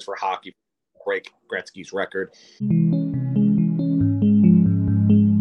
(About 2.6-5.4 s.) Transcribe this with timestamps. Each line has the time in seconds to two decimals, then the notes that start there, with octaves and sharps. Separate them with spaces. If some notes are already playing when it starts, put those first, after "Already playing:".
Already playing: C3 G#3
2.71 E3
2.93 C#4
3.14 C3
3.36 G#3
3.58 E3
3.79 C#4
4.01 G#2
4.22 G#3
4.44 F3
4.66 G#2
4.88 G#2
5.10 G#3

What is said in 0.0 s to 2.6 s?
for hockey break Gretzky's record.